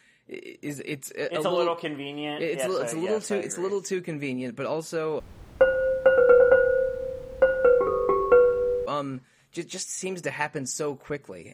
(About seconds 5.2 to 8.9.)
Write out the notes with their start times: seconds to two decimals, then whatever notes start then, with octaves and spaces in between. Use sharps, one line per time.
5.61 C5
6.06 C5
6.18 B4
6.29 B4
6.40 C5
6.52 C5
7.42 C5
7.65 B4
7.81 G4
7.87 A4
8.09 G4
8.32 B4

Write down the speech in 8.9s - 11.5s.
um just just seems to happen so quickly.